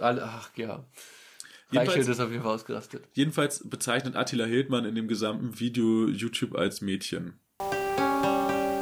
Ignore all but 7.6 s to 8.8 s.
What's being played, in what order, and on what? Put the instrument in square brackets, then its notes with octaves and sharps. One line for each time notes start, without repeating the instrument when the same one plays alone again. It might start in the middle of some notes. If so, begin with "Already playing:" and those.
Already playing: [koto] G3
G4
C#4
G3
G4